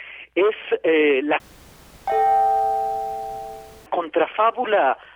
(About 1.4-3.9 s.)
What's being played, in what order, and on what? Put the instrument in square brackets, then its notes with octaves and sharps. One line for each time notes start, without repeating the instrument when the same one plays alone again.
[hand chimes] A4 E5 G5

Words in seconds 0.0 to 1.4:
Es eh, la